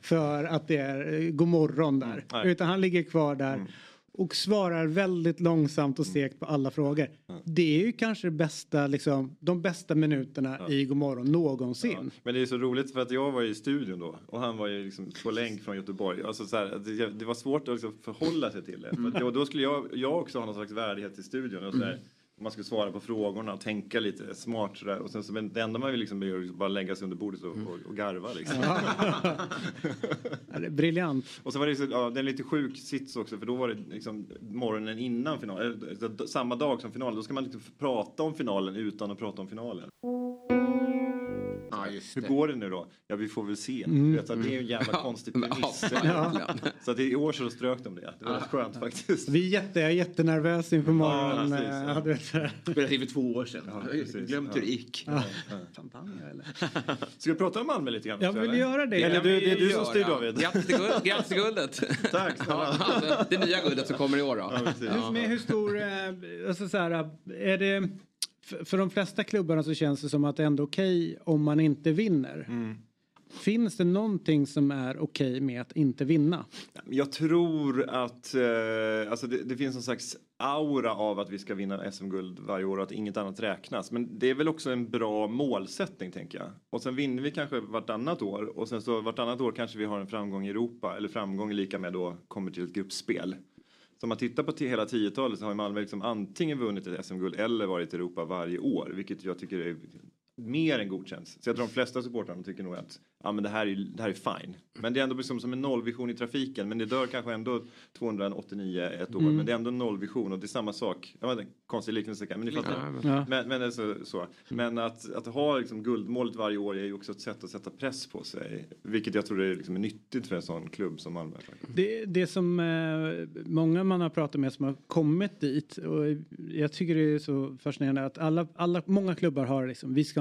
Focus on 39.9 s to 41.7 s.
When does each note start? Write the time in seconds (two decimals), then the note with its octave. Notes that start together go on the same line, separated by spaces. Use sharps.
40.04 B3
40.50 B3 C4
41.27 G1